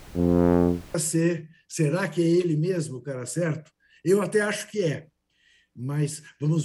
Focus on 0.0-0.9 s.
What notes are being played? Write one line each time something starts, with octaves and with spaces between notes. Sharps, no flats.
F2